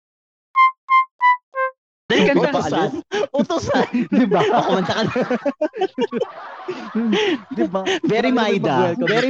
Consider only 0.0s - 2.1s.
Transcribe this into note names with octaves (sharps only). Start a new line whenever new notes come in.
C6
C6
B5
C5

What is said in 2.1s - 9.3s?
Dahil kanta. Utusan. Utusan. Di ba? Ako man ka na. Di ba? Very Maida. Very.